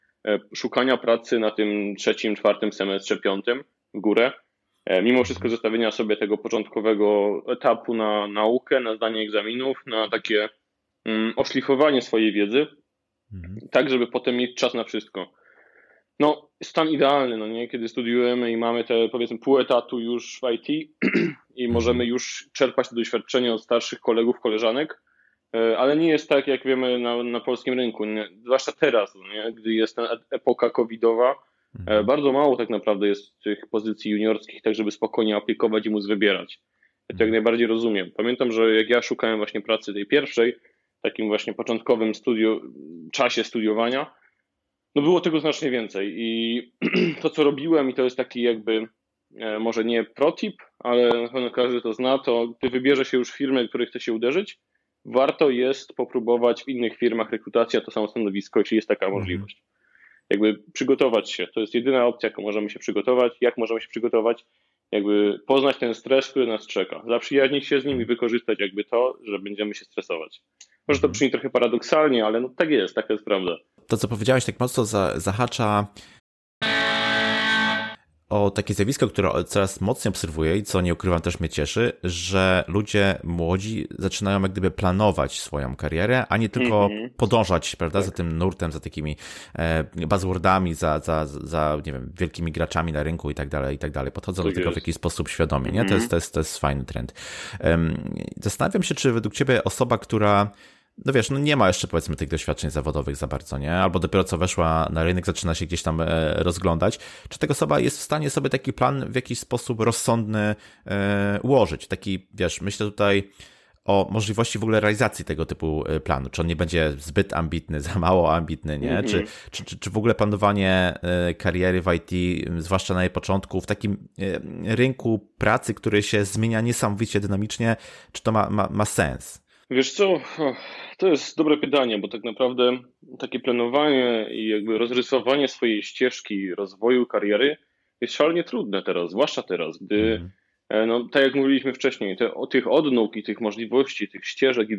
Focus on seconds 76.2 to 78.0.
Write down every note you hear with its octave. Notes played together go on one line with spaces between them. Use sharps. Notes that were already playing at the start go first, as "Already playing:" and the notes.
A3 C#4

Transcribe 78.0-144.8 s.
o takie zjawisko, które coraz mocniej obserwuję i co nie ukrywam też mnie cieszy, że ludzie młodzi zaczynają jak gdyby planować swoją karierę, a nie tylko mm -hmm. podążać, prawda, tak. za tym nurtem, za takimi e, buzzwordami, za, za, za, nie wiem, wielkimi graczami na rynku i tak dalej, i tak dalej. Podchodzą do tego w jakiś sposób świadomie, nie? Mm -hmm. To, jest, to, jest, to jest fajny trend. Um, zastanawiam się, czy według Ciebie osoba, która no wiesz, no nie ma jeszcze powiedzmy tych doświadczeń zawodowych za bardzo, nie? Albo dopiero co weszła na rynek, zaczyna się gdzieś tam e, rozglądać. Czy taka osoba jest w stanie sobie taki plan w jakiś sposób rozsądny e, ułożyć? Taki, wiesz, myślę tutaj o możliwości w ogóle realizacji tego typu e, planu. Czy on nie będzie zbyt ambitny, za mało ambitny, nie? Mm -hmm. czy, czy, czy, czy w ogóle planowanie kariery w IT, zwłaszcza na jej początku, w takim rynku pracy, który się zmienia niesamowicie dynamicznie, czy to ma, ma, ma sens? Wiesz co, to jest dobre pytanie, bo tak naprawdę takie planowanie i jakby rozrysowanie swojej ścieżki rozwoju kariery jest szalenie trudne teraz, zwłaszcza teraz, gdy, mm. no, tak jak mówiliśmy wcześniej, te, o tych odnóg i tych możliwości, tych ścieżek i